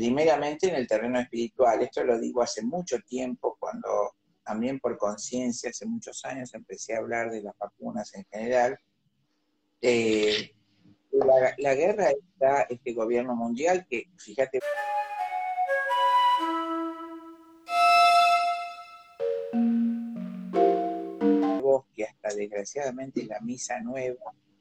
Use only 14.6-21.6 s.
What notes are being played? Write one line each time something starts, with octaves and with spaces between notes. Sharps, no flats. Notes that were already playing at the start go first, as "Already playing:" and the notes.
D5
G#5
F#5
C#5
B5
E4
F5 E6
A#4 C#5
A#3
F#3
E4 F4 G4 A#4 C5 F5
G3 G#3 D4 A#4
E5 G5 C6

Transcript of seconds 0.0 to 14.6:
primeramente en el terreno espiritual, esto lo digo hace mucho tiempo, cuando también por conciencia, hace muchos años empecé a hablar de las vacunas en general. Eh, la, guerra está este gobierno mundial que, fíjate